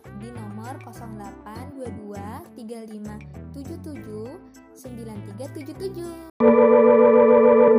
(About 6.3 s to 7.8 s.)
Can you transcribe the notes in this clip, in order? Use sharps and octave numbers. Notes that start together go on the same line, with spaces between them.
A#3 A4 B4 D5